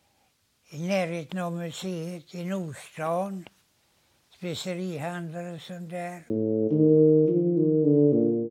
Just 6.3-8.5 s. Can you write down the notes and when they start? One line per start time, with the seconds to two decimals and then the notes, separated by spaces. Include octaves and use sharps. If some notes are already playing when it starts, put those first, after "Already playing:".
Already playing: A2
6.71 D#3
7.28 F3
7.56 D#3
7.84 D3
8.12 A#2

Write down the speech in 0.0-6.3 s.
i närheten av museet i Nordstan, specerihandlare och sånt där.